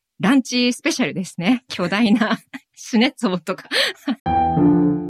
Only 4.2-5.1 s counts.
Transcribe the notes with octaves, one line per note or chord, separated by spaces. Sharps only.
E2 G5
D3 F3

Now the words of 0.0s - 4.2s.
ランチスペシャルですね。巨大なシュネッツォとか。